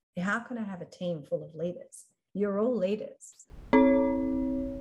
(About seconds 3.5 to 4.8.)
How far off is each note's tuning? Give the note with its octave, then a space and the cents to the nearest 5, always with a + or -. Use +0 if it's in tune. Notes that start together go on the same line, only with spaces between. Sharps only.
C4 +0 E4 -45 C#5 +0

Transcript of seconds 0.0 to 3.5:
How can I have a team full of leaders? You're all leaders.